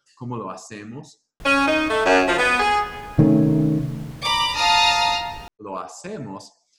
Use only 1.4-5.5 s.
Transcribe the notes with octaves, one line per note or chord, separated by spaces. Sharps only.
C#4
D#4
A3
F#2
F3
B3
G#4
C3 D#3 A3 C#4
A#5 B5 D6
F5 A5 A#5 D#6 F6